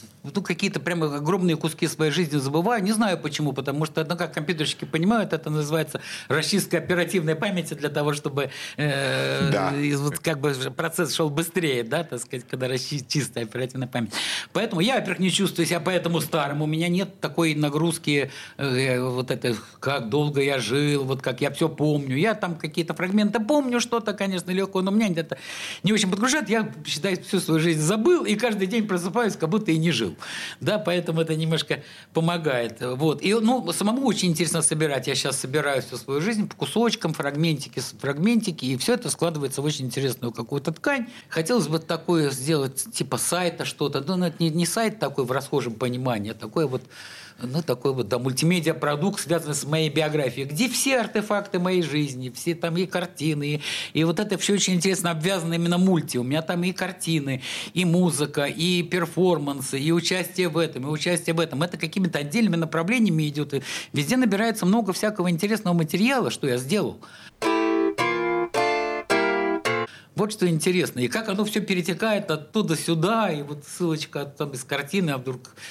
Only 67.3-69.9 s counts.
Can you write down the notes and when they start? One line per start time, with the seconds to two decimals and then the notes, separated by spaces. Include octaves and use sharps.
67.42 A3 E4 G4
67.98 E3 A#3 F4
68.54 A3 D4 F4
69.10 G3 A#3 E4 A#4
69.65 A#2 A3 C4